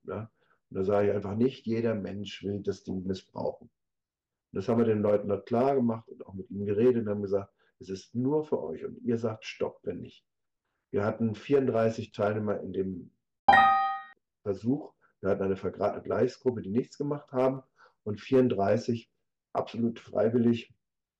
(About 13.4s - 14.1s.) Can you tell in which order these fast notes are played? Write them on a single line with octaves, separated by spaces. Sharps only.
G5 A#6 D#6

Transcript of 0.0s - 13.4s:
Ja? Und da sage ich einfach, nicht jeder Mensch will das Ding missbrauchen. Und das haben wir den Leuten dort klar gemacht und auch mit ihnen geredet und haben gesagt, es ist nur für euch und ihr sagt Stopp, wenn nicht. Wir hatten 34 Teilnehmer in dem